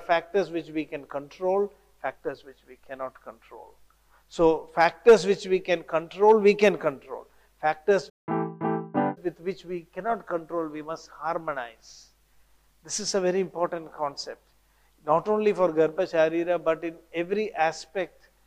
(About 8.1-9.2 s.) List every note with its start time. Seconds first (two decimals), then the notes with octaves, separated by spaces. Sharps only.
8.28 E3 A3 G4
8.61 E3 A3 G4
8.94 D3 G3 B3 D4 G4